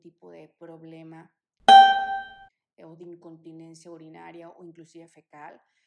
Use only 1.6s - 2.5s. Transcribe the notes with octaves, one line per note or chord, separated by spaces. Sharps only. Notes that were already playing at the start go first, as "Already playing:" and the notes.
G5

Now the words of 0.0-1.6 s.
tipo de problema